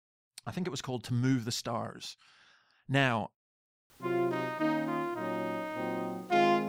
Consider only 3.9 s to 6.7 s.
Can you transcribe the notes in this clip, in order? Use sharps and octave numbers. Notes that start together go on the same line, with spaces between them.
C3 F#3 C4 F4
D#4
D#3 A#3 C#4 D#4
F4
A#2 F#3 C#4 D#4
A#2 F#3 C4
D#3 G#3 C4 F4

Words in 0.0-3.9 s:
I think it was called To Move the Stars. Now,